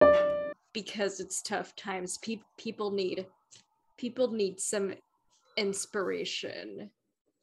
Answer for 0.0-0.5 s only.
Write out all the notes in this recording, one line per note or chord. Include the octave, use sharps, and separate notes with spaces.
D5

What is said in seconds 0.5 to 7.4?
because it's tough times, pe- people need people need some inspiration.